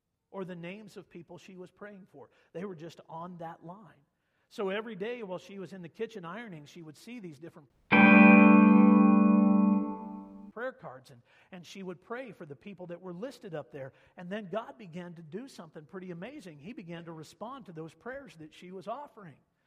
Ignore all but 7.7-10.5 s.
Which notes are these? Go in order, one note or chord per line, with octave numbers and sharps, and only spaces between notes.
G3 A3 D4 B4 G5